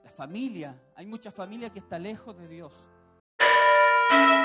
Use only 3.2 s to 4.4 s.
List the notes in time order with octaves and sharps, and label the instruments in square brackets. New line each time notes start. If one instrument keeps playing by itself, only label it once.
[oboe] A#4 [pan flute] D5 [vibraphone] B5
[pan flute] C#4 [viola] E5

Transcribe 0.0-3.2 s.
La familia. Hay mucha familia que está lejos de Dios.